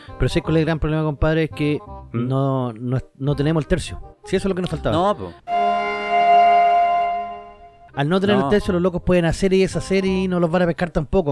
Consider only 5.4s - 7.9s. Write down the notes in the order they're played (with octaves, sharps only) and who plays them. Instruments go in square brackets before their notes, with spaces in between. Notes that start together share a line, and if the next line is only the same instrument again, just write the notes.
[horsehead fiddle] G#3 F5